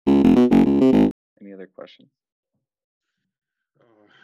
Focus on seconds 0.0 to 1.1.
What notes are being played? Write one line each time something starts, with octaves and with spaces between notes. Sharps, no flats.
C#2
F1
B2
F#1
C#2
C3
G#1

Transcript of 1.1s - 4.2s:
Any other questions? Uh,